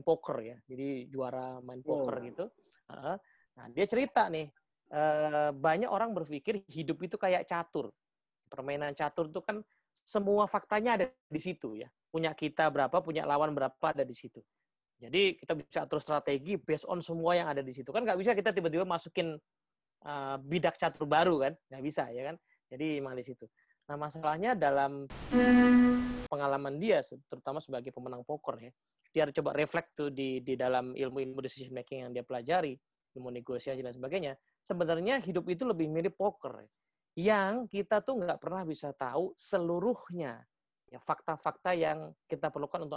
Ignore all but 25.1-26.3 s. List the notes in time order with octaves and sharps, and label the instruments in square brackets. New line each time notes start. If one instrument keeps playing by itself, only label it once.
[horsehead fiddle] B3